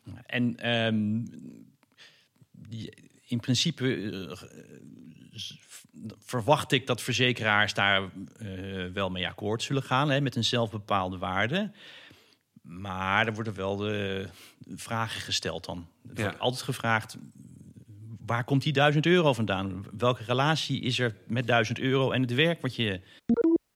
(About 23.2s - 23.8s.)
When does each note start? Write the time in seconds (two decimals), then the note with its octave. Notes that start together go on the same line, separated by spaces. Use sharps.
23.29 A#3
23.37 A#4
23.44 E4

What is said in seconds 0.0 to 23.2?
En um, in principe uh, verwacht ik dat verzekeraars daar uh, wel mee akkoord zullen gaan, hè, met een zelfbepaalde waarde. Maar er worden wel de vragen gesteld dan. Er wordt altijd gevraagd, waar komt die duizend euro vandaan? Welke relatie is er met duizend euro en het werk wat je